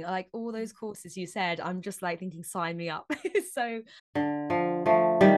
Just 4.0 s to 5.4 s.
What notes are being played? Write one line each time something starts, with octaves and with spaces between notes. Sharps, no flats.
D3
F3
F3 A3
D#3 G3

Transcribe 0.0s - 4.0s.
Like all those courses you said, I'm just like thinking, sign me up. so